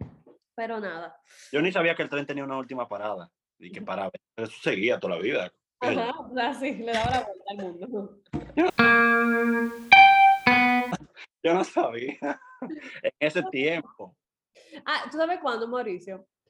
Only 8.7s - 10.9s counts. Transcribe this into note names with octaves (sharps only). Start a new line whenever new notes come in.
A#3
G5
B3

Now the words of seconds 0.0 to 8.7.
Pero nada. Yo ni sabía que el tren tenía una última parada y que paraba. Eso seguía toda la vida. Ajá, así, le daba la vuelta al mundo.